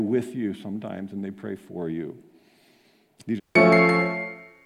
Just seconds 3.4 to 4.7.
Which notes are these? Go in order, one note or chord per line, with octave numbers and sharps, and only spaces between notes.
F3 A3 C#4 C#7
C7
C7